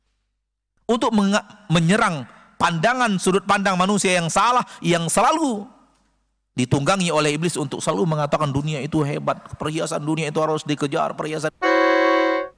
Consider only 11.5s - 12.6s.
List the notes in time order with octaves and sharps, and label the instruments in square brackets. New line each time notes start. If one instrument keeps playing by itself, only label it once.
[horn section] E4 F#4 C5 C#5